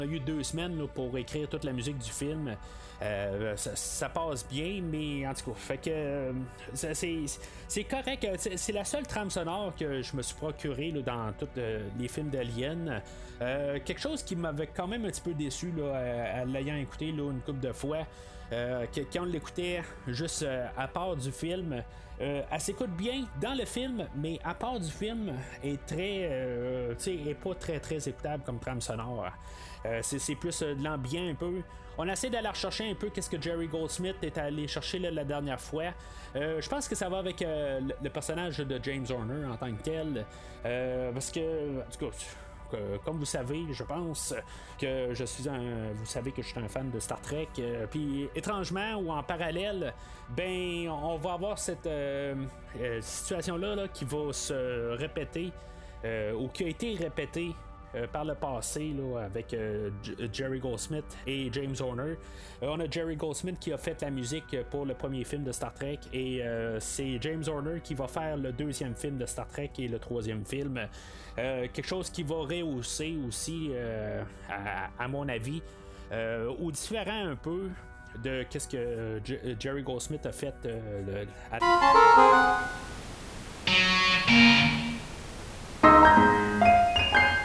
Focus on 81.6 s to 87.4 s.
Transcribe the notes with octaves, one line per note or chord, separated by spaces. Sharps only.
F4 B5
C#4 A5 C6
A4 A#4
C4 G#4
F#5
F#3
C#3 A#3 A#4
C#2 D#4 D#5 C6 E6 A#6
A#5 G6 A#6
G#2
F5 D#7
D#7 F7
G#5 G6 C7